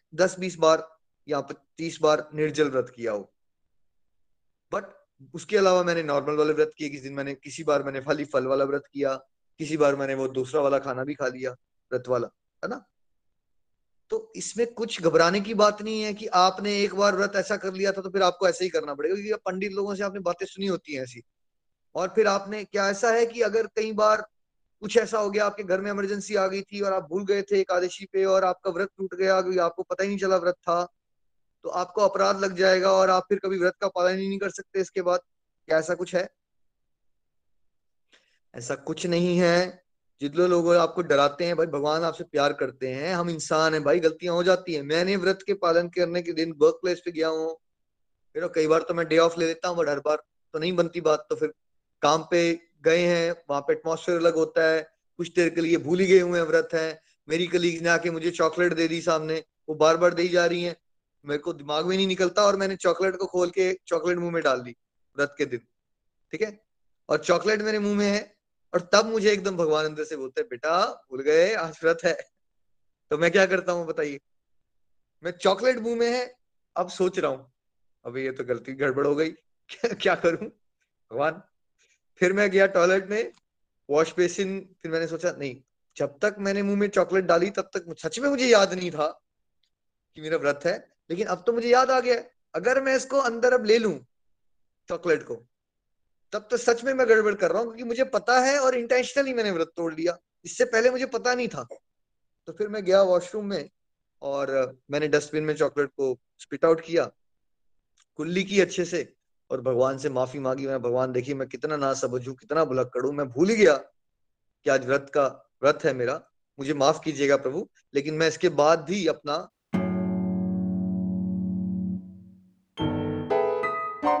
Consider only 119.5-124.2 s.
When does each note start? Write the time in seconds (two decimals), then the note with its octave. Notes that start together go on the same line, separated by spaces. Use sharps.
119.74 F#2 A2
122.77 G1 D#3 A4 G7
123.30 G#4 A4 B4 E5 G5
123.63 D#6 B6
124.03 D4 C5 F#5 A#5 C6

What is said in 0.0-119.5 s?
दस बीस बार या पच्चीस बार निर्जल व्रत किया हो। बट उसके अलावा मैंने नॉर्मल वाले व्रत किए, किसी दिन मैंने, किसी बार मैंने खाली फल वाला व्रत किया, किसी बार मैंने वो दूसरा वाला खाना भी खा लिया, व्रत वाला, है ना? तो इसमें कुछ घबराने की बात नहीं है कि आपने एक बार व्रत ऐसा कर लिया था तो फिर आपको ऐसे ही करना पड़ेगा, क्योंकि पंडित लोगों से आपने बातें सुनी होती हैं ऐसी। और फिर आपने, क्या ऐसा है कि अगर कई बार कुछ ऐसा हो गया, आपके घर में इमरजेंसी आ गई थी और आप भूल गए थे एकादशी पे और आपका व्रत टूट गया आपको पता ही नहीं चला व्रत था तो आपको अपराध लग जाएगा और आप फिर कभी व्रत का पालन ही नहीं कर सकते इसके बाद। क्या ऐसा कुछ है? ऐसा कुछ नहीं है। जितने लोग आपको डराते हैं, भाई भगवान आपसे प्यार करते हैं, हम इंसान हैं, भाई गलतियाँ हो जाती हैं। मैंने व्रत के पालन करने के दिन वर्क प्लेस पे गया हूँ। फिर कई बार तो मैं डे ऑफ़ ले लेता हूँ बट हर बार तो नहीं बनती बात तो फिर काम पे गए हैं, वहाँ पे एटमोसफेयर अलग होता है। कुछ देर के लिए भूल ही गए हुए हैं, व्रत है। मेरी कलीग ने आके मुझे चॉकलेट दे दी सामने। वो बार बार दी जा रही है। मेरे को दिमाग में नहीं निकलता और मैंने चॉकलेट को खोल के चॉकलेट मुँह में डाल दी व्रत के दिन। ठीक है? और चॉकलेट मेरे मुँह में है और तब मुझे एकदम भगवान अंदर से बोलते बेटा, भूल गए, आज व्रत है। तो मैं क्या करता हूँ बताइए? मैं चॉकलेट मुँह में है, अब सोच रहा हूँ अभी ये तो गलती, गड़बड़ हो गई। क्या करूँ? भगवान फिर मैं गया टॉयलेट में वॉश बेसिन फिर मैंने सोचा, नहीं, जब तक मैंने मुँह में चॉकलेट डाली, तब तक सच में मुझे याद नहीं था कि मेरा व्रत है, लेकिन अब तो मुझे याद आ गया अगर मैं इसको अंदर अब ले लू चॉकलेट को, तब तो सच में मैं गड़बड़ कर रहा हूँ, क्योंकि मुझे पता है और इंटेंशनली मैंने व्रत तोड़ लिया। इससे पहले मुझे पता नहीं था। तो फिर मैं गया वॉशरूम में और मैंने डस्टबिन में चॉकलेट को स्पिट आउट किया, कुल्ली की अच्छे से। और भगवान से माफ़ी मांगी, मैं भगवान देखिए, मैं कितना ना समझू कितना भुलक करूँ, मैं भूल गया कि आज व्रत का, व्रत है मेरा, मुझे माफ़ कीजिएगा प्रभु, लेकिन मैं इसके बाद भी अपना